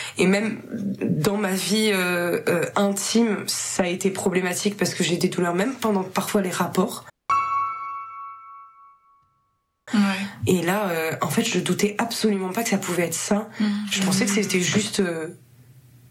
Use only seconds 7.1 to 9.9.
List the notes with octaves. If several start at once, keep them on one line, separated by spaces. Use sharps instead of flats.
C#6 E6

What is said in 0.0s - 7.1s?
et même dans ma vie euh, euh, intime, ça a été problématique parce que j'ai des douleurs même pendant parfois les rapports.